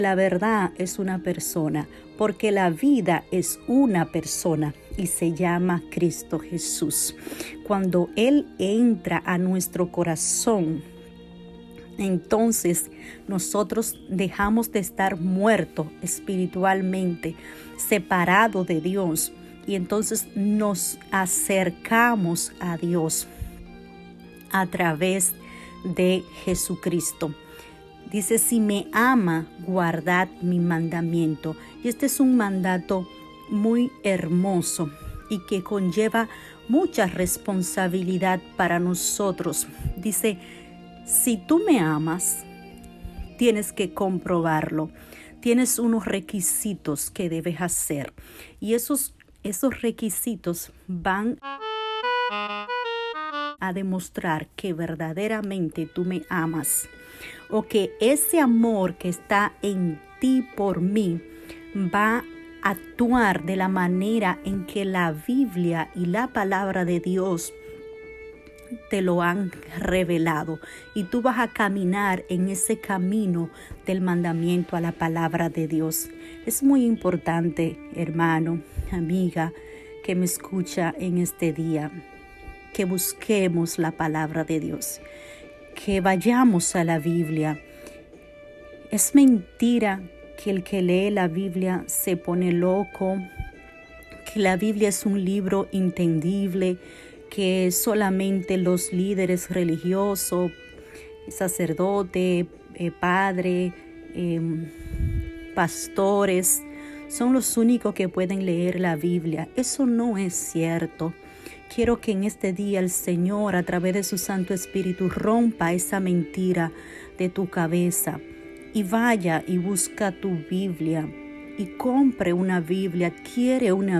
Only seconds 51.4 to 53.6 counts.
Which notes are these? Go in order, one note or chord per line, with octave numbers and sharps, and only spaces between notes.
C#4
A4
B4
G#3
G#3
B4
A#4
D#4
D4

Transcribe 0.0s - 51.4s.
la verdad es una persona, porque la vida es una persona y se llama Cristo Jesús. Cuando Él entra a nuestro corazón, entonces nosotros dejamos de estar muertos espiritualmente, separados de Dios y entonces nos acercamos a Dios a través de Jesucristo. Dice, si me ama, guardad mi mandamiento. Y este es un mandato muy hermoso y que conlleva mucha responsabilidad para nosotros. Dice, si tú me amas, tienes que comprobarlo. Tienes unos requisitos que debes hacer y esos esos requisitos van